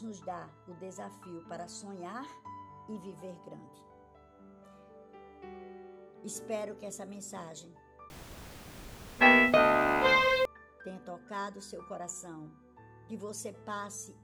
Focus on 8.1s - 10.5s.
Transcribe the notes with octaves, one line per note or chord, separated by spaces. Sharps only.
D#2 A#3 B3 B4 E5 G5
D2 D#5
C5